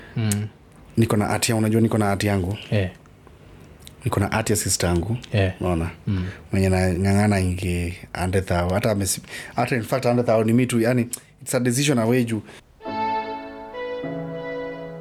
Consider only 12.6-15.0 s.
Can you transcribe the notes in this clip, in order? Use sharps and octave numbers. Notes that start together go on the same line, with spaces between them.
A2 A3 C#4 E4 A4
B4
C#3 E3 C#4 E4
B4